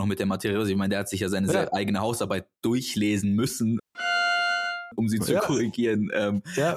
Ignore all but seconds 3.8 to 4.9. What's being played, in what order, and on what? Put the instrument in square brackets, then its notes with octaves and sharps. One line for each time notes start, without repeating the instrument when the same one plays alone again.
[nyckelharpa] F5 [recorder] F#6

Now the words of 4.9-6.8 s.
um sie zu korrigieren. Ähm, ja,